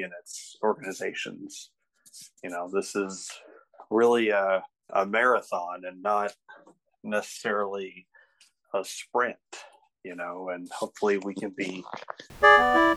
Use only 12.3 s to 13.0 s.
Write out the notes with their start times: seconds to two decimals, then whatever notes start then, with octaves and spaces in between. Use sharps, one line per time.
12.43 G#4 D5
12.58 B3
12.74 E4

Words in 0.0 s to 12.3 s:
and its organizations. You know, this is really a, a marathon and not necessarily a sprint, you know, and hopefully we can be